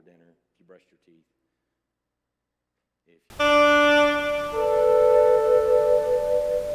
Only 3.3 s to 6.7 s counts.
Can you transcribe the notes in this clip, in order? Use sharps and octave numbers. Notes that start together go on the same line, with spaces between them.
D4
A4 B4 D5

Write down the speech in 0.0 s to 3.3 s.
dinner, if you brushed your teeth, if